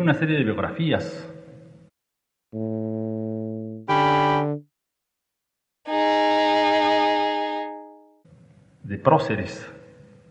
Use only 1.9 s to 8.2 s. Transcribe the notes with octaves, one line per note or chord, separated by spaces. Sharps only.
A2
D3 C#4 G4 B5
D#4 G#4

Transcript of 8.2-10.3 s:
de próceres